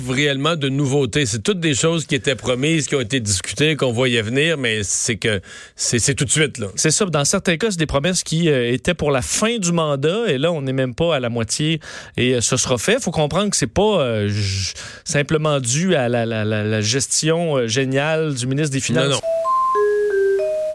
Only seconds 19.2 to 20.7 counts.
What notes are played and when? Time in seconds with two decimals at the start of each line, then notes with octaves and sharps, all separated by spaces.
19.23 E5
19.45 C6
19.75 G#4
20.10 G4
20.39 D#5